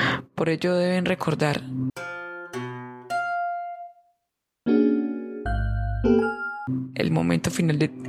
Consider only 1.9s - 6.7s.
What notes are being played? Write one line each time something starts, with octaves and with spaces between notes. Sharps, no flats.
F3
B2
F5
A#3 C#4 D4 F#4 G#4
A1 G#2 F5 F#6 G6
A#3 B3 G4 A4 B4
G#5 F6